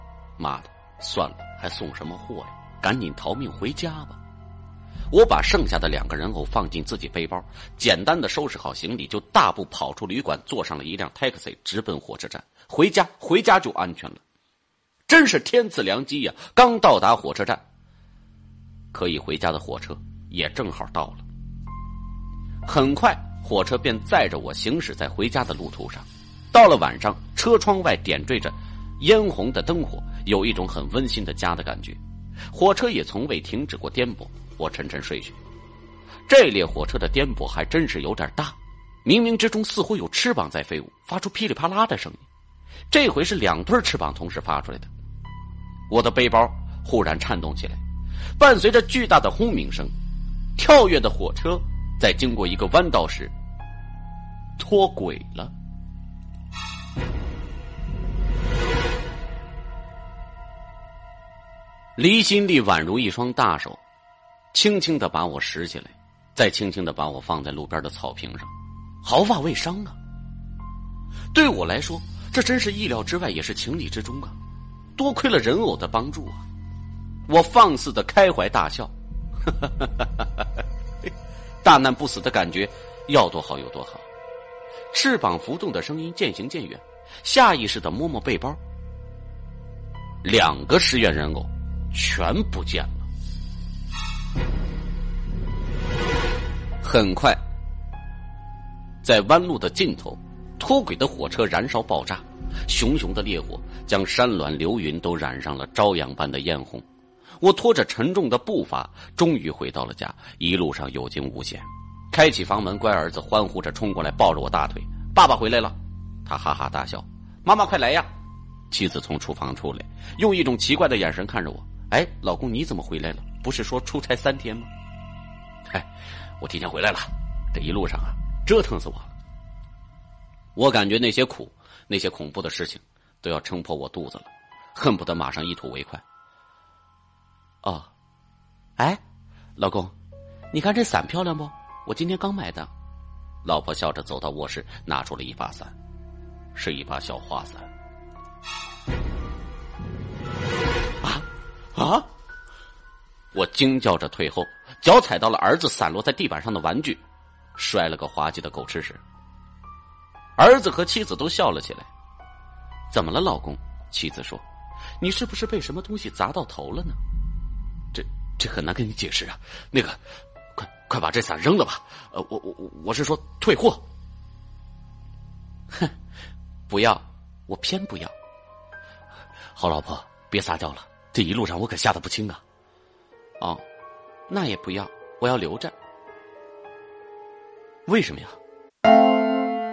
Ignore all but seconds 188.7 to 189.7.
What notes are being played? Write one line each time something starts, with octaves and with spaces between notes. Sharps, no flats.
A3 C4 E5 F5 G5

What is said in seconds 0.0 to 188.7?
妈的，算了，还送什么货呀？赶紧逃命回家吧！”我把剩下的两个人偶放进自己背包，简单的收拾好行李，就大步跑出旅馆，坐上了一辆 taxi，直奔火车站。回家，回家就安全了。真是天赐良机呀！刚到达火车站，可以回家的火车也正好到了。很快，火车便载着我行驶在回家的路途上。到了晚上，车窗外点缀着嫣红的灯火，有一种很温馨的家的感觉。火车也从未停止过颠簸，我沉沉睡去。这列火车的颠簸还真是有点大，冥冥之中似乎有翅膀在飞舞，发出噼里啪啦的声音。这回是两对翅膀同时发出来的。我的背包忽然颤动起来，伴随着巨大的轰鸣声，跳跃的火车。在经过一个弯道时，脱轨了。离心力宛如一双大手，轻轻的把我拾起来，再轻轻的把我放在路边的草坪上，毫发未伤啊！对我来说，这真是意料之外，也是情理之中啊！多亏了人偶的帮助啊！我放肆的开怀大笑，哈哈哈哈哈哈大难不死的感觉要多好有多好。翅膀浮动的声音渐行渐远，下意识的摸摸背包，两个十元人偶全不见了。很快，在弯路的尽头，脱轨的火车燃烧爆炸，熊熊的烈火将山峦流云都染上了朝阳般的艳红。我拖着沉重的步伐，终于回到了家。一路上有惊无险，开启房门，乖儿子欢呼着冲过来，抱着我大腿：“爸爸回来了！”他哈哈大笑：“妈妈快来呀！”妻子从厨房出来，用一种奇怪的眼神看着我：“哎，老公你怎么回来了？不是说出差三天吗？”“嗨，我提前回来了。这一路上啊，折腾死我了。我感觉那些苦、那些恐怖的事情都要撑破我肚子了，恨不得马上一吐为快。”哦，哎，老公，你看这伞漂亮不？我今天刚买的。老婆笑着走到卧室，拿出了一把伞，是一把小花伞。啊啊！我惊叫着退后，脚踩到了儿子散落在地板上的玩具，摔了个滑稽的狗吃屎。儿子和妻子都笑了起来。怎么了，老公？妻子说：“你是不是被什么东西砸到头了呢？”这很难跟你解释啊！那个，快快把这伞扔了吧！呃，我我我是说退货。哼，不要，我偏不要。好老婆，别撒娇了，这一路上我可吓得不轻啊。哦，那也不要，我要留着。为什么呀？